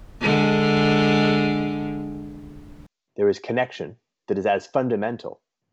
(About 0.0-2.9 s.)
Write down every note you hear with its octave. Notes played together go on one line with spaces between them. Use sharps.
D3 G#3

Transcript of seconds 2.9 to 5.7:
there is connection that is as fundamental